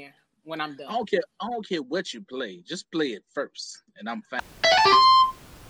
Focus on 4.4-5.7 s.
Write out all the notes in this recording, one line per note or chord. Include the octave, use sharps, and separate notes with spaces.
E5
F#5
A5
G4
C6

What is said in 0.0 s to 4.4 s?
end when I'm done. I don't care. I don't care what you play. Just play it first, and I'm fine.